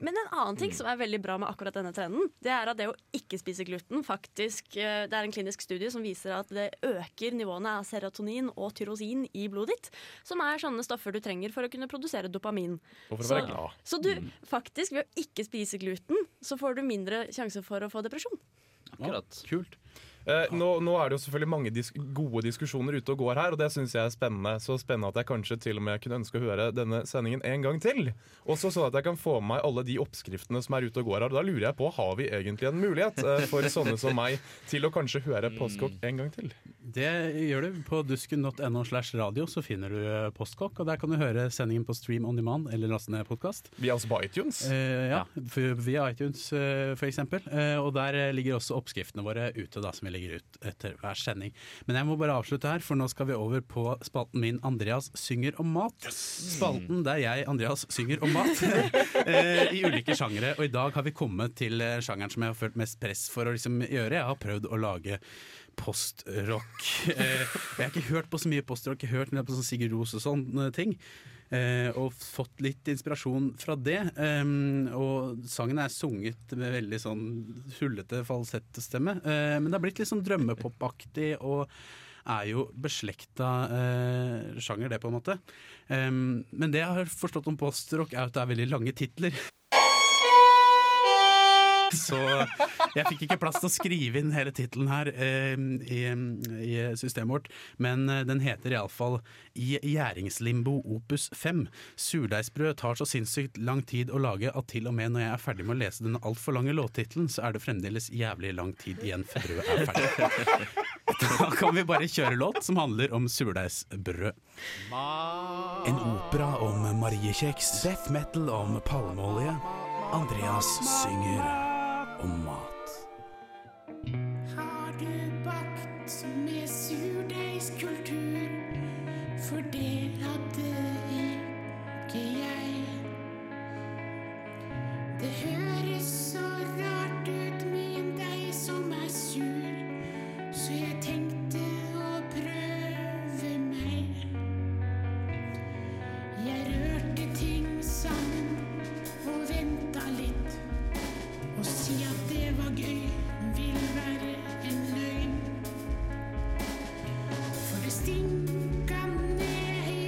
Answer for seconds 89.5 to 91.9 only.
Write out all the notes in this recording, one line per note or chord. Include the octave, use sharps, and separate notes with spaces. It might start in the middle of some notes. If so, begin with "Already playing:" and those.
C#6
B4
G4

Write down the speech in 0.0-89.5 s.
Men en annen Mm. ting som er veldig bra med akkurat denne trenden, det er at det å ikke spise gluten faktisk eh, Det er en klinisk studie som viser at det øker nivåene av serotonin og tyrosin i blodet ditt, som er sånne stoffer du trenger for å kunne produsere dopamin. Og for å Så, være glad. så du, faktisk, ved å ikke spise gluten, så får du mindre sjanse for å få depresjon. Akkurat. Kult. Eh, nå, nå er det jo selvfølgelig mange dis gode diskusjoner ute og går her, og det syns jeg er spennende. Så spennende at jeg kanskje til og med kunne ønske å høre denne sendingen en gang til. Også sånn at jeg kan få med meg alle de oppskriftene som er ute og går her. Og da lurer jeg på, har vi egentlig en mulighet eh, for sånne som meg til å kanskje høre Postkokk en gang til? Det gjør du. På dusken.no slash radio så finner du eh, Postkokk, og der kan du høre sendingen på Stream on demand eller laste ned podkast. Vi er altså på iTunes. Eh, ja, via iTunes eh, eksempel. Eh, og der ligger også oppskriftene våre ute, da, som vi legger ut etter hver sending. Men jeg må bare avslutte her, for nå skal vi over på spalten min Andreas synger om mat. Spalten der jeg, Andreas, synger om mat eh, i ulike sjangere. Og i dag har vi kommet til eh, sjangeren som jeg har følt mest press for å liksom gjøre. Jeg har prøvd å lage postrock. Eh, jeg har ikke hørt på så mye postrock, jeg har hørt på sånn Sigurd Ros og sånne ting. Eh, og fått litt inspirasjon fra det. Um, og sangen er sunget med veldig sånn hullete falsettstemme. Eh, men det har blitt litt sånn drømmepopaktig og er jo beslekta eh, sjanger, det, på en måte. Um, men det jeg har forstått om postrock, er at det er veldig lange titler.